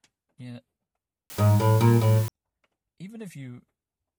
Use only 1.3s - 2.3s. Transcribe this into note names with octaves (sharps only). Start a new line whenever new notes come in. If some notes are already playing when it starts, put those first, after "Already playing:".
G#2
A2
A#2
A2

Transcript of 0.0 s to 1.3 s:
you know,